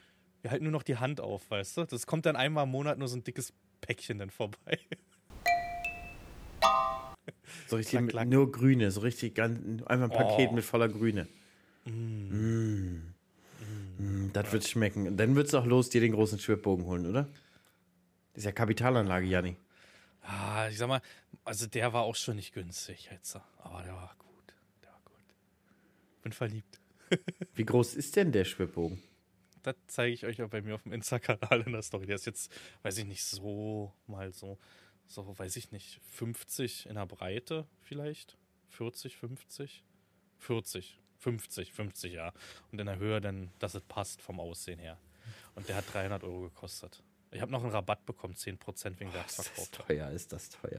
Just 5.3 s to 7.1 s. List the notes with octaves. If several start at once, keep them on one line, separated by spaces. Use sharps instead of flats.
F5 D7
E7
E5 G5 A#5 C6 D6 D#6